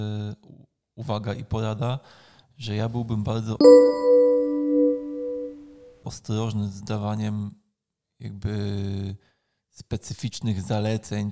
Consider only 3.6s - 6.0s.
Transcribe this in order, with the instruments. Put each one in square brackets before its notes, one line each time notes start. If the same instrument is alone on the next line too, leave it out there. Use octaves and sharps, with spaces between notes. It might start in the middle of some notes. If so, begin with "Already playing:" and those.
[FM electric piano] D4 B4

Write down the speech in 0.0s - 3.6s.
u- uwaga i porada, że ja byłbym bardzo